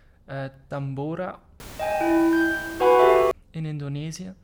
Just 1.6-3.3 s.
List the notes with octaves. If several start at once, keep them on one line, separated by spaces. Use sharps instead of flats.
D#5 G5 G#5
E4
G6
F#4 B4 F#5 G#5 B5 C#6
G4 A4 E5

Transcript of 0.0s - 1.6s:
Uh, Tambora